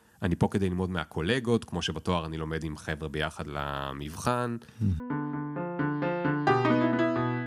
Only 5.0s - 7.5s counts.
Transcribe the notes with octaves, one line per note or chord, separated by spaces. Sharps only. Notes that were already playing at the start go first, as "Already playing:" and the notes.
Already playing: B3
D3
D3
F3
D3
F3
D3
B2 G4
D#4
B3
E4
B3
E4
B2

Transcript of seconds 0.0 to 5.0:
אני פה כדי ללמוד מהקולגות, כמו שבתואר אני לומד עם חבר'ה ביחד למבחן, mm-hmm.